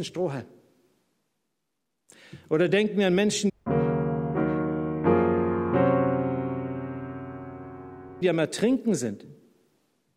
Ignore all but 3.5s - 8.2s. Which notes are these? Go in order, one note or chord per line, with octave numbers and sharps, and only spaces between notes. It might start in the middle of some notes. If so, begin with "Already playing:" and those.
D#2 C#3 F#3 A#3
D#2 D#3 F#3
F#2 F3 A#3 F4 G#4
C3 F#3 C#4 F#4 C5